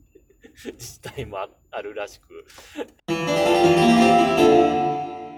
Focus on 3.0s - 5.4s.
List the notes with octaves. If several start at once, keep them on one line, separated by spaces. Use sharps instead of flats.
E3
D4
G4
F4 A4
G4
E3 F4
G4
A#3
G4
F4
C4 G4
E4
D3 F4 A4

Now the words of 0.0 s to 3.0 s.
自治体もあるらしく